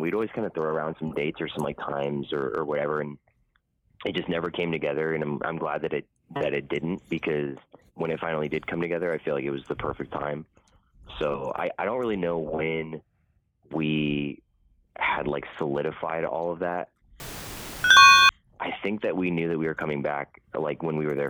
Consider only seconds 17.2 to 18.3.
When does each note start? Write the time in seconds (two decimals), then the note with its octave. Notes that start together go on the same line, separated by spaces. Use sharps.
17.84 F#6
17.90 G6
17.97 C#6